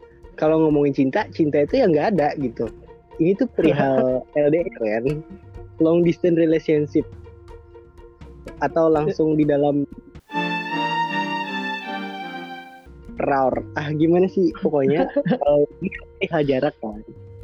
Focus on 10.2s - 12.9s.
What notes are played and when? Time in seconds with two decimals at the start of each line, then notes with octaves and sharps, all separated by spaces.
10.32 F3 A3 D4 A5
10.70 E3 A#3 D4 A#5
11.09 E3 G3 D4 A#5
11.46 G3 C4 A5
11.85 G3 A#3 D4 G5
12.23 F3 C4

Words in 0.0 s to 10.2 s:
kalau ngomongin cinta cinta itu yang nggak ada gitu. Ini tuh perihal LDR kan? Long distance relationship. Atau langsung di dalam